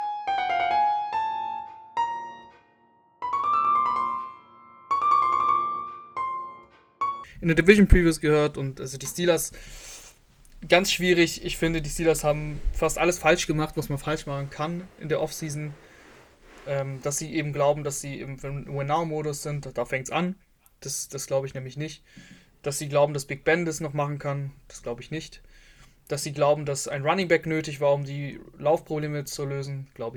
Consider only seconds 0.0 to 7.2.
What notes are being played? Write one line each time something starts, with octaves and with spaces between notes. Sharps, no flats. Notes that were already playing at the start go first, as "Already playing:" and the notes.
Already playing: G#5
G5
F#5
F5
F#5
G#5
A5
A#5
B5
C#6
D6
E6
D6
C6
B5
C6
C#6
D6
C#6
C6
C#6
D6
C#6
C6
C#6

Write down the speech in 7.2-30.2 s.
in der Division Previews gehört und also die Steelers ganz schwierig. Ich finde, die Steelers haben fast alles falsch gemacht, was man falsch machen kann in der Offseason ähm, dass sie eben glauben, dass sie im Win-Now-Modus sind. Da fängt es an. Das, das glaube ich nämlich nicht. Dass sie glauben, dass Big Ben das noch machen kann. Das glaube ich nicht. Dass sie glauben, dass ein Running Back nötig war, um die Laufprobleme zu lösen, glaube